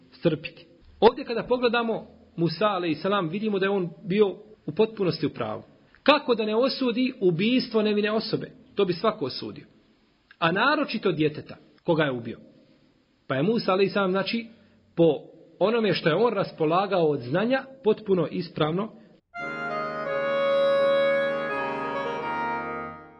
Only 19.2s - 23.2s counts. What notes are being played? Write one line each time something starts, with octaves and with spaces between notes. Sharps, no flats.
D#2 C#3 G#3 F5
D#5
D#2 C#3 G#3 C#5
D#2 C#3 G#3
D#2 C#3 G#3 G#4
A#4
C#5
A#4
F2 D#3 A#3 A#4